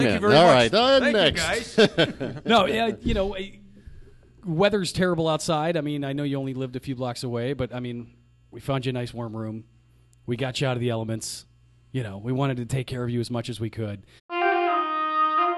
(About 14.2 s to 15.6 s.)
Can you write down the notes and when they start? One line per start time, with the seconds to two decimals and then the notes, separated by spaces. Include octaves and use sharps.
14.31 F4
14.42 G4
14.53 F4
14.68 D#4
15.38 F4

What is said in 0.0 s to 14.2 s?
Thank you very All much. right, uh, Thank next. you, guys. no, yeah, you know, eh, weather's terrible outside. I mean, I know you only lived a few blocks away, but I mean, we found you a nice warm room. We got you out of the elements. You know, we wanted to take care of you as much as we could.